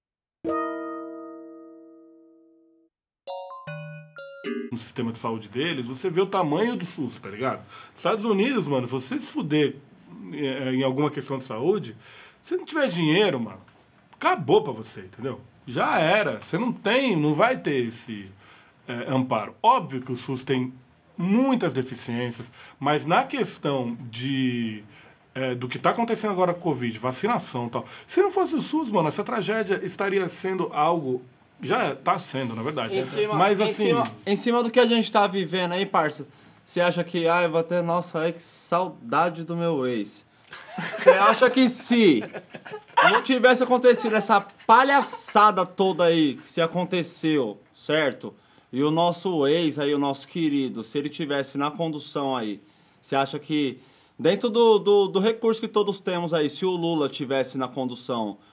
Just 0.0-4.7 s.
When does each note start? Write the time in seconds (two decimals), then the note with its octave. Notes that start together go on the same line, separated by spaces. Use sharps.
0.45 E4 A#4 D#5
3.27 C#5 F5 F#5 A#5
3.50 C6
3.67 D#3 D5 F#6 D#7
4.16 C#5 F6
4.44 A#3 B3 D4 G4 G#4